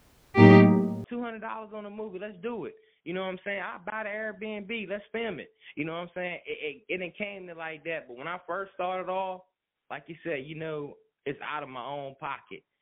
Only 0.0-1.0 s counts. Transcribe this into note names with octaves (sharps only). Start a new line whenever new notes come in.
A2 F#3 A#3 D#4 G4